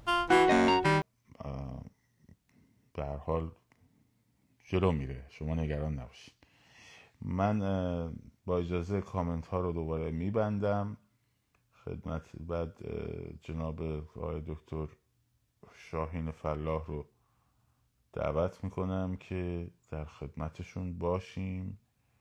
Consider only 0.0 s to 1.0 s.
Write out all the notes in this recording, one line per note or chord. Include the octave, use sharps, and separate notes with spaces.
F4
E3 F#4
F#2 A#3 D#5
A#5
D#3 G3